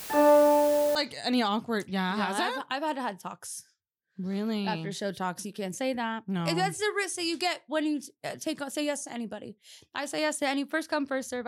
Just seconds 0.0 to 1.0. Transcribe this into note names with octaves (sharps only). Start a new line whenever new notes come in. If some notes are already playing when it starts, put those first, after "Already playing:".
D4 A5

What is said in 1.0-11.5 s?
Like any awkward? Yeah, Yeah, has I've, it? I've had had talks Really? after show talks. You can't say that. No. And that's the risk that you get when you uh, take say yes to anybody. I say yes to any first come first serve.